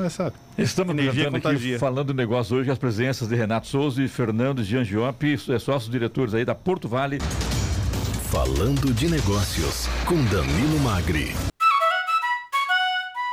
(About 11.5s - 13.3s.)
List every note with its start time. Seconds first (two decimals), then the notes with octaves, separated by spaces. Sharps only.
11.61 E6
11.71 C#6
11.81 E5
11.91 F#5
12.07 E6
12.22 B5
12.53 C#6
12.69 F#5
13.15 B5